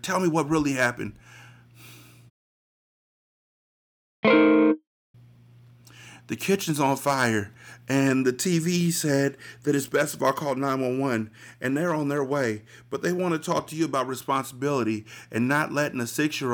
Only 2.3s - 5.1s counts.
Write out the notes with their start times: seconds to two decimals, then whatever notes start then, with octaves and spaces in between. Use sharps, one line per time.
4.25 A3
4.27 C5
4.30 A#4
4.33 D#4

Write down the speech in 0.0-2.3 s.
Tell me what really happened.